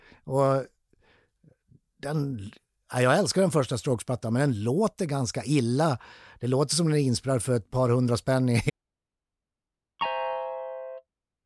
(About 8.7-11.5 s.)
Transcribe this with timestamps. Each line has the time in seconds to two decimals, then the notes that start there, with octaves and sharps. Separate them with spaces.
10.01 C5 E5 G#5 A#5 C#6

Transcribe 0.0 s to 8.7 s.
Och den, jag älskar den första Strokes-plattan, men den låter ganska illa. Det låter som den är inspelad för ett par hundra spänn i